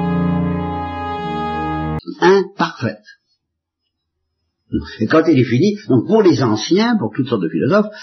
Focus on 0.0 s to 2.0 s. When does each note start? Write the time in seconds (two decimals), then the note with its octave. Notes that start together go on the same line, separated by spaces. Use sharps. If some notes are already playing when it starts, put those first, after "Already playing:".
Already playing: F2 D3 F3 G#4
0.38 G#4
1.27 D#2 D#3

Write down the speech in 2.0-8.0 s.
imparfaite. Et quand elle est finie, donc pour les anciens, pour toutes sortes de philosophes,